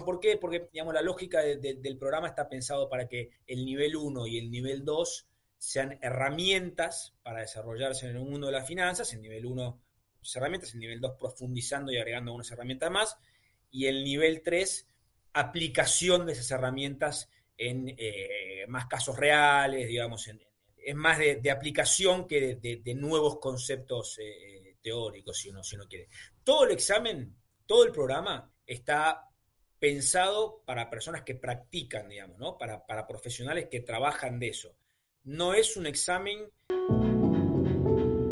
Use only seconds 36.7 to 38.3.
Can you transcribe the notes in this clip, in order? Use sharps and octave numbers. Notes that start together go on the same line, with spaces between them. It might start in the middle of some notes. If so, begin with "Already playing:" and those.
Already playing: F#4
B1 B2 F#3 A3
G1 F#2 E3
F#1 E2 C3 F#3
C2 B2 G3 A4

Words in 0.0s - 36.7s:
¿Por qué? Porque, digamos, la lógica del programa está pensado para que el nivel 1 y el nivel 2 sean herramientas para desarrollarse en el mundo de las finanzas. El nivel 1, herramientas, el nivel 2 profundizando y agregando unas herramientas más. Y el nivel 3, aplicación de esas herramientas en eh, más casos reales, digamos, es más de, aplicación que de, nuevos conceptos eh, teóricos, si uno, si uno quiere. Todo el examen todo el programa está pensado para personas que practican, digamos, ¿no? Para, profesionales que trabajan de eso. No es un examen